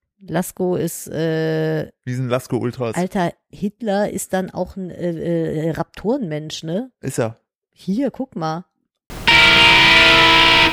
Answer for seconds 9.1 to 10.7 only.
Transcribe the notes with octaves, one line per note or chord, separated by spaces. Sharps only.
E4 A#4